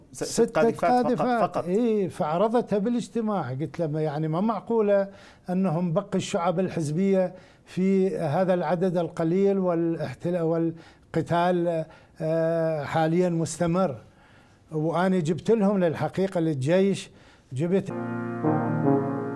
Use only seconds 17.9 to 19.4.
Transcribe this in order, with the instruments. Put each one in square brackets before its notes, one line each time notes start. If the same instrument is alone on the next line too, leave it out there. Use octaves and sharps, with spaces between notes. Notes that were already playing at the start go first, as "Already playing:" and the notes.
Already playing: [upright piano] A#2 F3 C4 F4
[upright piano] A#2 F3 C4 F4 [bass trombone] D#3
[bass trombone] C#3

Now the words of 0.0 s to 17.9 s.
ستة قاذفات, قاذفات فقط, فقط. إيه فعرضتها بالاجتماع قلت لهم يعني ما معقولة أنهم بقي الشعب الحزبية في هذا العدد القليل والاحتلال والقتال حاليا مستمر وأنا جبت لهم للحقيقة للجيش جبت